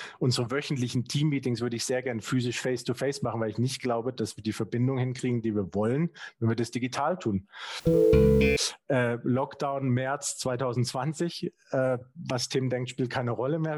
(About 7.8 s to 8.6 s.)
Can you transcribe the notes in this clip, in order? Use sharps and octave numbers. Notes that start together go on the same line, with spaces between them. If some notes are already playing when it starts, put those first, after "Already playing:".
E3 B4
A4
B4
C#2
C#3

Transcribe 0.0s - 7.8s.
unsere wöchentlichen Team-Meetings würde ich sehr gern physisch face-to-face -face machen, weil ich nicht glaube, dass wir die Verbindung hinkriegen, die wir wollen, wenn wir das digital tun.